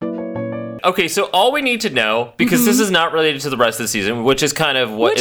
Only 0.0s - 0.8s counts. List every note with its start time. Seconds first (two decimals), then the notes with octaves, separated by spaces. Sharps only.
0.01 F#3 A#3 E4 B4 D5
0.18 C#5
0.35 A#2 A#3 C#4 C#5
0.52 D5